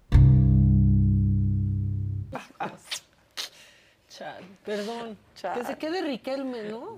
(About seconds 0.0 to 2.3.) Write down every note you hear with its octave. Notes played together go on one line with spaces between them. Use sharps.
C2 G2